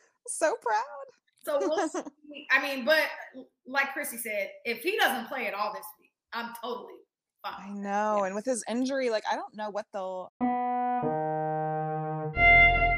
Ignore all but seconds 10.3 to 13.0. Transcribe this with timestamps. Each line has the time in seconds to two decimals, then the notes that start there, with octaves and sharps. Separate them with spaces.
10.41 B3
11.02 D#3
12.36 E1 F5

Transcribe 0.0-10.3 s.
so proud. so we'll see. i mean but like chrissy said if he doesn't play at all this week i'm totally I fine know. And with his injury, like, I don't know what they'll.